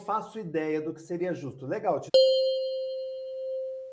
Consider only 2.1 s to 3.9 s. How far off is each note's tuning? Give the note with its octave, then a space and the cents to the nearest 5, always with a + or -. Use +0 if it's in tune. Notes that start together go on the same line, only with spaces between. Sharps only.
C5 +5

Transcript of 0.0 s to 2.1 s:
faço ideia do que seria justo. Legal, te